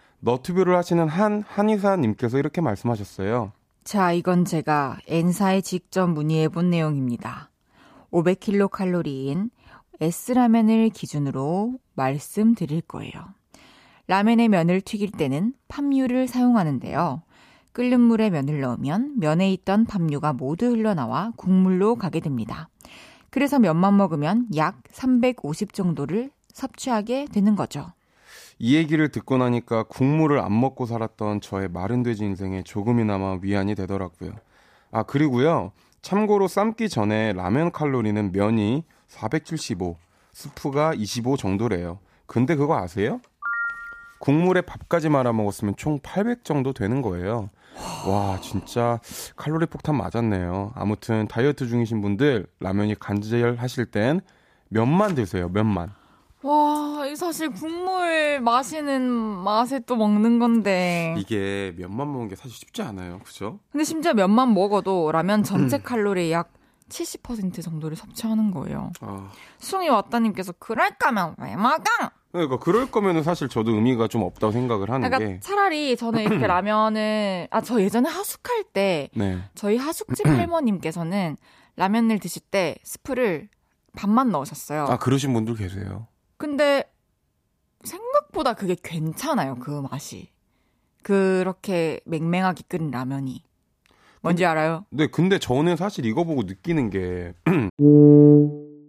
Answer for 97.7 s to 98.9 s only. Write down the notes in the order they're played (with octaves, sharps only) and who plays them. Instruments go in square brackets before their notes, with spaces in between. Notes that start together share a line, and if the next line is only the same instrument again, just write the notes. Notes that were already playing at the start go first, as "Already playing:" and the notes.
[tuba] D3